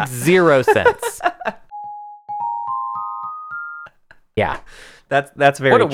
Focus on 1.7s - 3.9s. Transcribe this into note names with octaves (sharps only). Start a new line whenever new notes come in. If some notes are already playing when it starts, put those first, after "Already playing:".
Already playing: G#5
G#5
G#5
A#5
C6
D#6
D#6
F6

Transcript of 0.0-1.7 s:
makes zero sense